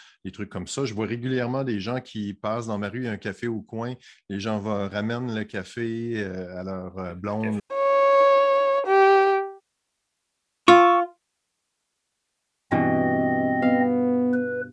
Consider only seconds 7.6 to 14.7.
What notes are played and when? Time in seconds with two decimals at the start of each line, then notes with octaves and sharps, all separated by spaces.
7.75 C#5
8.86 G4
10.68 F4 C#6 E6
12.71 G2 B2 E3 C4 D#5
13.62 B3 F5
14.34 B4